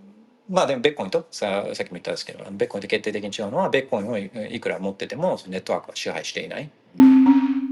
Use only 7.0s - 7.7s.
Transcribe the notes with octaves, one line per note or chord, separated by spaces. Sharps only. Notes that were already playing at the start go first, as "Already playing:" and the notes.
Already playing: C4
C#4